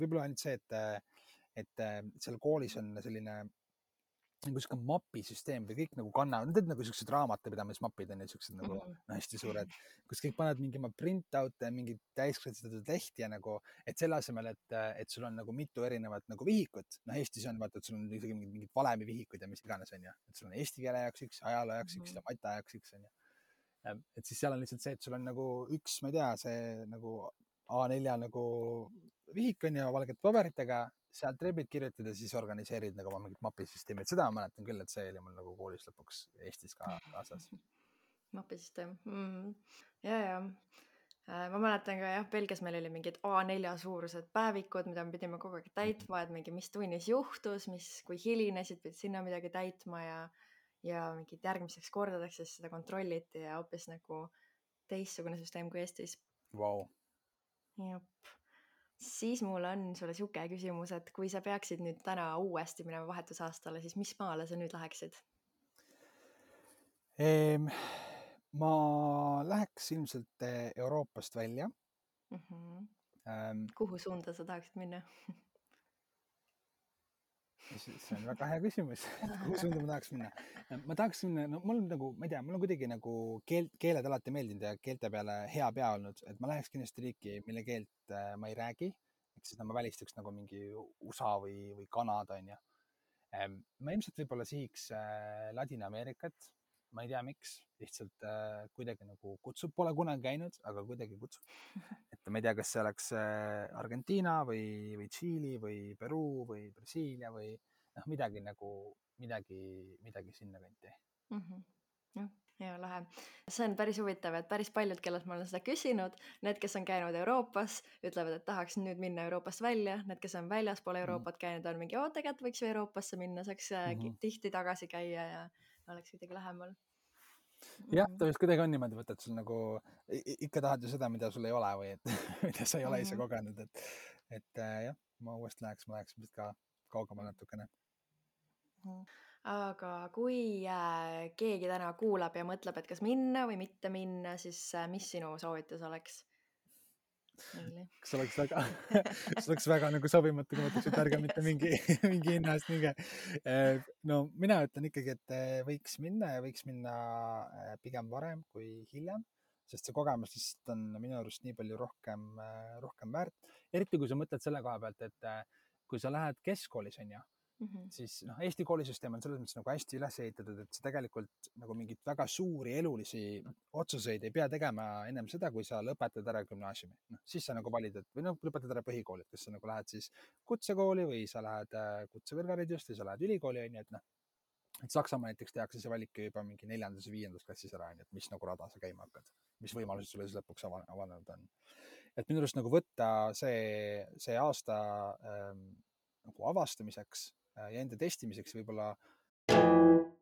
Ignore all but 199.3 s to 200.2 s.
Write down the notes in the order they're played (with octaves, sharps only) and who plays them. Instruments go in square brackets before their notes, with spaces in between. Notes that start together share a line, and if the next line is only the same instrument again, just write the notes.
[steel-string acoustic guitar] F2 G#2 E3